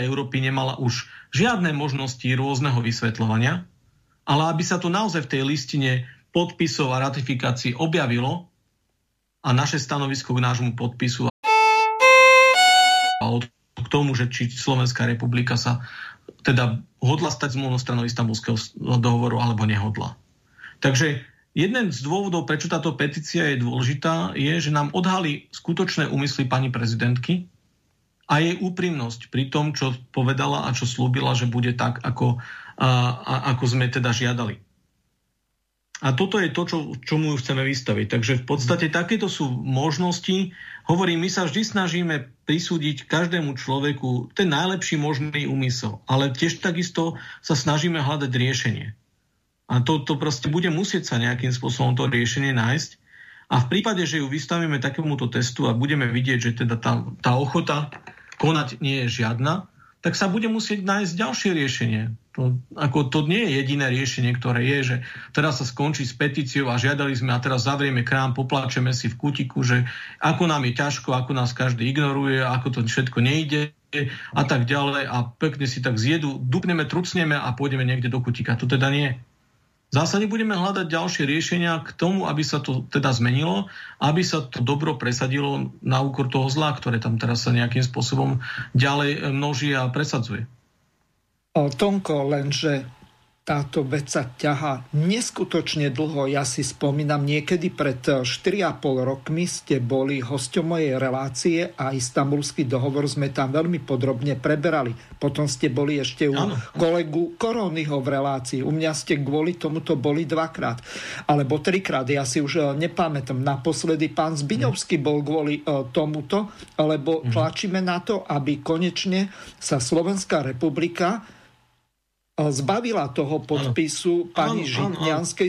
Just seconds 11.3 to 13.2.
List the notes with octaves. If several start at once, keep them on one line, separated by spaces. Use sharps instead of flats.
A4
C5
F#5